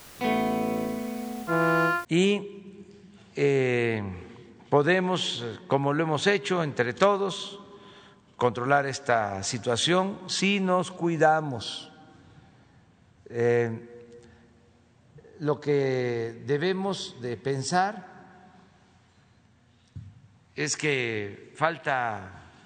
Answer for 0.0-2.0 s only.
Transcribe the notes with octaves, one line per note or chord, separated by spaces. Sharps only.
A1 A3 B3
E3 F4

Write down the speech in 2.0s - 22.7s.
Y eh, podemos, como lo hemos hecho entre todos, controlar esta situación si nos cuidamos. Eh, lo que debemos de pensar es que falta